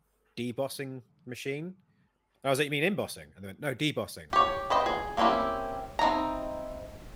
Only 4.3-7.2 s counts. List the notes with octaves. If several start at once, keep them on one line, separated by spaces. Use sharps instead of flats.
G4 C#5
B4 C5 D#5 G5
G#4
A#3 C4 C#4 E4 G4
C4 D#4 E4 A#5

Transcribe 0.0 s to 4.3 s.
debossing machine. And I was like, You mean embossing? And they went, No, debossing.